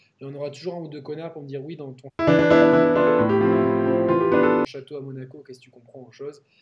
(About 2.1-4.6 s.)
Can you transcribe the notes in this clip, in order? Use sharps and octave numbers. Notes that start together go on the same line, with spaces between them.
E4
E3 D4
D4
B3 D4 E4
D4
E3 E4
E4
B3 D4 F4
A4
A2
G4
F3 C4
E4
A2
F3 C4
E3 F4
G4
B3 D4 B4
A4